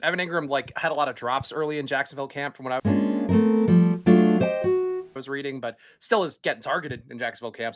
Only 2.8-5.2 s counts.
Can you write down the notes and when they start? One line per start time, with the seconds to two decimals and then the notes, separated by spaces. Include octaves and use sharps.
2.85 G#3 A#3 C#4 D4 F4
3.29 A3 B3 C4 D#4 A#4
3.68 F3 G3
4.06 F#3 A3 D4 F4
4.40 G4 C5 D#5 E5 G5
4.64 F#4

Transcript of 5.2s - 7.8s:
was reading, but still is getting targeted in Jacksonville camp.